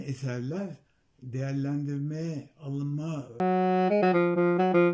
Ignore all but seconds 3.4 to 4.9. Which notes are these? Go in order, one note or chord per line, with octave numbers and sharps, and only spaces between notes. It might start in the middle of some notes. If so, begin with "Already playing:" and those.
Already playing: F#3
G#3
F#3
F3
F3
F#3
F3